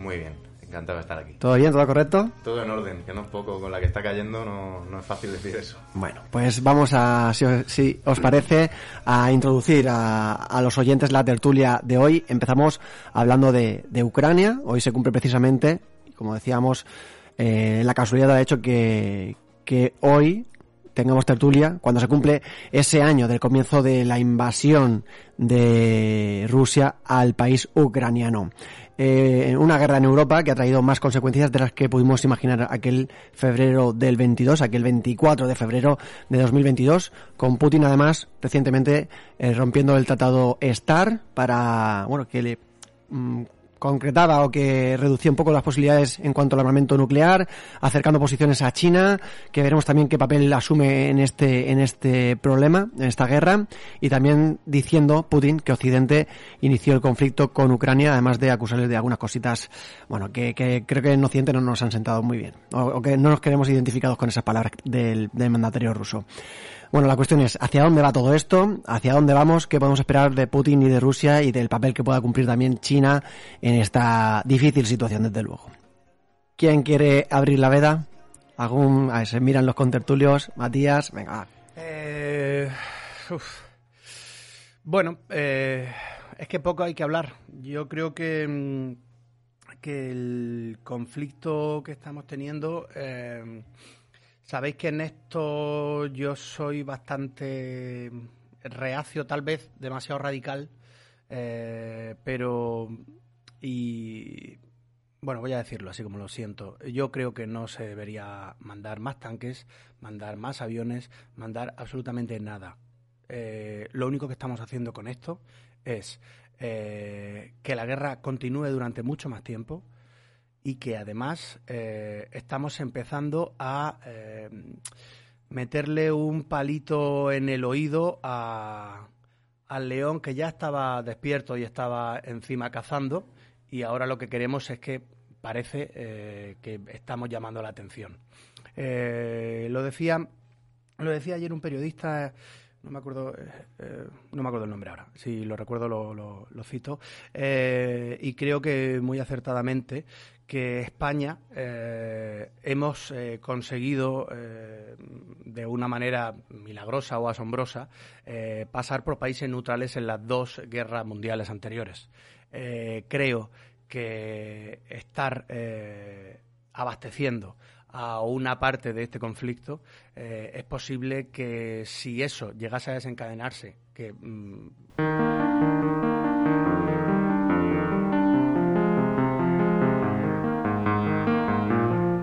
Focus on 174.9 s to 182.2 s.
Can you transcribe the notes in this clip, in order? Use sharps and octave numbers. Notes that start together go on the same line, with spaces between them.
D#3
A#3
D4
D#3
D#3
A#3
D4
D#3
F2
D#3
G3
D4
F2
D#3
G3
D4
C3
F3
G#3
C3
C3
F3
G#3
C3
G#2
D#3
A#3
G#2
G#2
D#3
A#3
G#2
A#2
F3